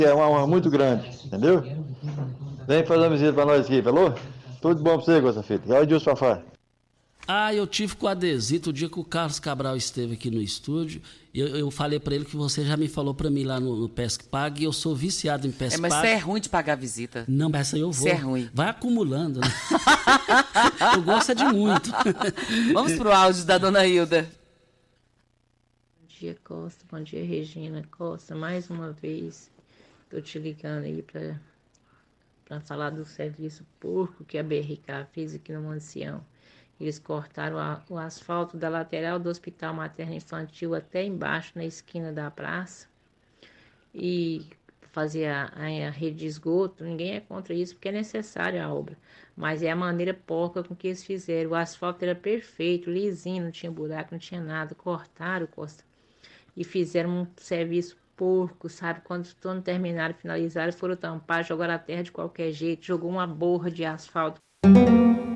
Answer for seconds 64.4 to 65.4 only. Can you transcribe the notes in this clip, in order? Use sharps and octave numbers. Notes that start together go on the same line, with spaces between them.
G3
B3
A#3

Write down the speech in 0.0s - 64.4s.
é uma honra muito grande, entendeu? Vem fazer uma visita para nós aqui, falou? Tudo bom para você, Costa Filho. É o Edilson Fafá. Ah, eu tive com o Adesito o dia que o Carlos Cabral esteve aqui no estúdio. Eu, eu falei para ele que você já me falou para mim lá no, no Pesque Pague e eu sou viciado em Pesque É, mas Pague. você é ruim de pagar visita. Não, mas essa eu vou. Você é ruim. Vai acumulando, né? eu gosto é de muito. Vamos pro áudio da dona Hilda. Bom dia, Costa. Bom dia, Regina Costa. Mais uma vez, tô te ligando aí para para falar do serviço porco que a BRK fez aqui no Mancião. Eles cortaram a, o asfalto da lateral do Hospital Materno Infantil até embaixo, na esquina da praça. E fazer a, a, rede de esgoto, ninguém é contra isso, porque é necessária a obra. Mas é a maneira porca com que eles fizeram. O asfalto era perfeito, lisinho, não tinha buraco, não tinha nada. Cortaram, Costa. E fizeram um serviço porco, sabe? Quando, quando terminaram, finalizaram, foram tampar, jogaram a terra de qualquer jeito, jogou uma borra de asfalto